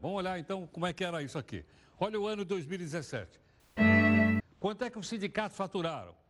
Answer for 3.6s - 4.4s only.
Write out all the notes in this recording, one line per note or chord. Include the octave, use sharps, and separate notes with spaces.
G2 A3 E5